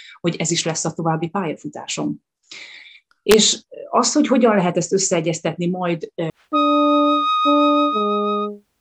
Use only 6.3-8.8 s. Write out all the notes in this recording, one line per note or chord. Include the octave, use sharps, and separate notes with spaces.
D4 D#6
D4
G#3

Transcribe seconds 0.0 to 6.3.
hogy ez is lesz a további pályafutásom. És az, hogy hogyan lehet ezt összeegyeztetni majd